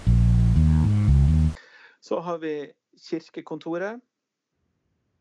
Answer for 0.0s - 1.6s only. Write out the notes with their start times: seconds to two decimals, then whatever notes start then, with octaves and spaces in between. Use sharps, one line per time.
0.07 A#1
0.56 D#2
0.84 G#2
1.08 C#2
1.28 D#2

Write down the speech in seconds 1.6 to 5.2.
Så har vi kirkekontoret.